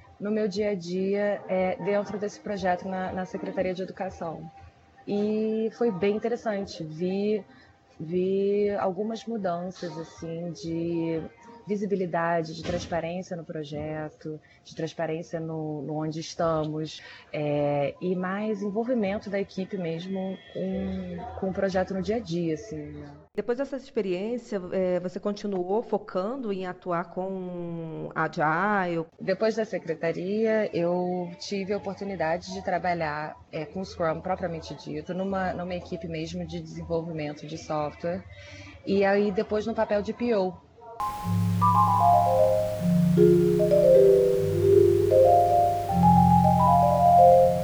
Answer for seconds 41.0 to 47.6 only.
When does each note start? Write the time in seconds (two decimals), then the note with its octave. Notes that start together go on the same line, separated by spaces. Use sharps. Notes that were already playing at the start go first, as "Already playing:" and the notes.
Already playing: G#5 C6
41.23 G#2 F3
41.62 B5 D6
41.74 G#5 C6
41.87 G5 B5
42.00 F5 G#5
42.13 D#5 G5
42.26 C5 D#5
42.39 C5 D#5
42.79 D#2 D3 F3
43.17 F4 G#4
43.59 D#5
43.71 D5
43.83 C5
43.94 G4 B4
44.33 G2 D#3
44.52 F4
44.62 G4
44.72 F4 G#4
45.11 C5 D#5
45.24 D5 F5
45.50 D5 F5
45.89 F2 C3 F3 G5
46.03 G#5
46.17 G5
46.31 G#5
46.44 D#5 G5
46.59 B5
46.67 F5 G#5
46.83 D5
46.90 D#5
46.97 F5
47.05 D#5 G5
47.12 F5
47.18 C5 D#5
47.31 C5 D#5
47.44 D3 F3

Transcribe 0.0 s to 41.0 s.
no meu dia a dia é, dentro desse projeto na, na Secretaria de Educação. E foi bem interessante. Vi, vi algumas mudanças assim de visibilidade, de transparência no projeto, de transparência no, no onde estamos é, e mais envolvimento da equipe mesmo com, com o projeto no dia a dia. Assim, né? Depois dessa experiência, é, você continuou focando em atuar com Agile? Depois da secretaria, eu tive a oportunidade de trabalhar é, com o Scrum propriamente dito, numa, numa equipe mesmo de desenvolvimento de software. E aí depois no papel de PO,